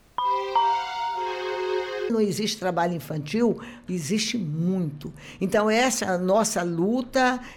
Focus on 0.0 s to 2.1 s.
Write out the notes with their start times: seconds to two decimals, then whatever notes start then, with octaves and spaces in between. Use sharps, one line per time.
0.18 G4 C5 B5
0.56 F5 F#5 A#5
1.13 F#4 G#4 C5